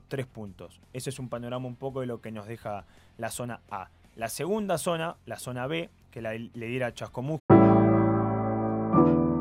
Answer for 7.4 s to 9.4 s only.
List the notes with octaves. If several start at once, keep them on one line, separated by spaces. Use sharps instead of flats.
A1 A2 G3 E4
E2 D3 B3 E4 D6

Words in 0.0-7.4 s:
tres puntos. Ese es un panorama un poco de lo que nos deja la zona A. La segunda zona, la zona B, que la, le diera Chascomús